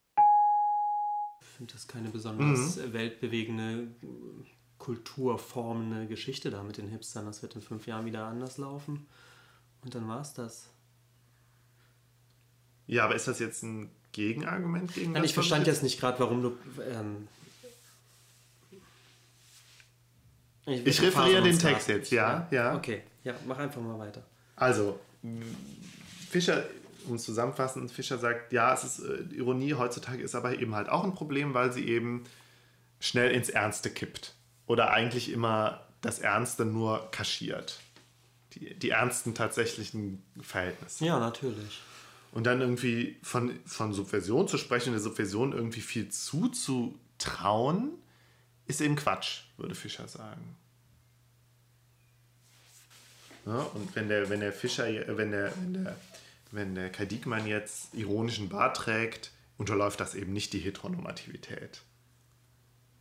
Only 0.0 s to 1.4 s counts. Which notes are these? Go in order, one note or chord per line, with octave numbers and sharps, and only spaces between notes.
G#5